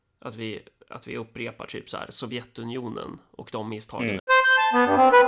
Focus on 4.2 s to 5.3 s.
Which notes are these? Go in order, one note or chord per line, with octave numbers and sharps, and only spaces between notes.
C5
G6
A5
B3
G2
C4
B4